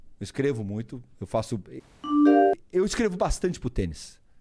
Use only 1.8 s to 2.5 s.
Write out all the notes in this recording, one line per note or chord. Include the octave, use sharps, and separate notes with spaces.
D4
G4 A#4 D5 F5